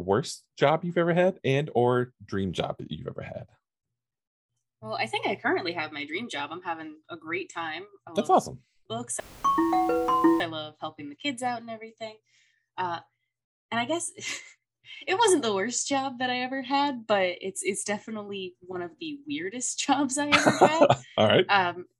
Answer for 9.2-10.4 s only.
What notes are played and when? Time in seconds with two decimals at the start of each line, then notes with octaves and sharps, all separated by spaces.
9.44 C#6
9.58 E4
9.73 F#5
9.89 B4
10.08 C6
10.24 E4